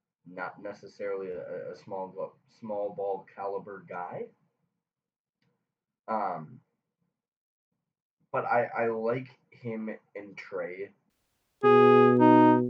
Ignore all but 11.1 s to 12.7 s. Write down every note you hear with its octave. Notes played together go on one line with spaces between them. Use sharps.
B2 G#4
D#4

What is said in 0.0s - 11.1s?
not necessarily a, a small small ball caliber guy. Um, but I, I like him and Trae